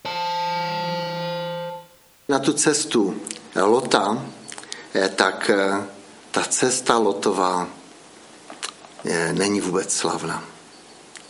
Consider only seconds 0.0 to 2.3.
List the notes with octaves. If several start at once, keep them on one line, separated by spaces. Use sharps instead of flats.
C5 A5